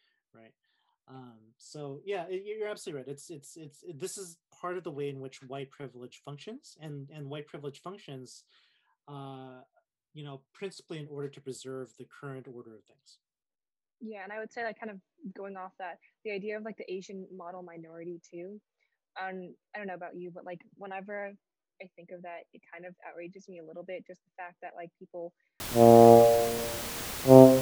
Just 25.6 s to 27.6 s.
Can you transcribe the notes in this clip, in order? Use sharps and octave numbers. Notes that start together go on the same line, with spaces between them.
A#2
C3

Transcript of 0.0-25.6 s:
right? Um, so yeah, you're absolutely right. It's it's it's it, this is part of the way in which white privilege functions, and and white privilege functions, uh, you know, principally in order to preserve the current order of things. Yeah, and I would say like kind of going off that, the idea of like the Asian model minority too. Um, I don't know about you, but like whenever I think of that, it kind of outrages me a little bit. Just the fact that like people,